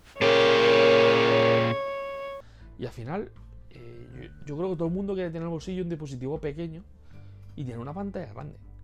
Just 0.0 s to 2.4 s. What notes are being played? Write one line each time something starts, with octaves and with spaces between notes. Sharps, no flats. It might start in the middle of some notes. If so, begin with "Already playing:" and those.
A#2 C#3 G4 A#4 C#5